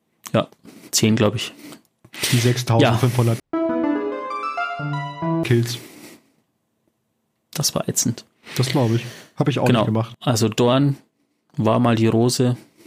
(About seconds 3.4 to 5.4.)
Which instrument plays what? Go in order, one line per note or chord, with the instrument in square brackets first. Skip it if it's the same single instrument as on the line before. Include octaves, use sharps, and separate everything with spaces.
[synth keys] E4
B3
D4
G#4
C5
D6
E6
F5
D3
B5
E3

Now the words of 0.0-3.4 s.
Ja, zehn, glaube ich. Die 6500 ja.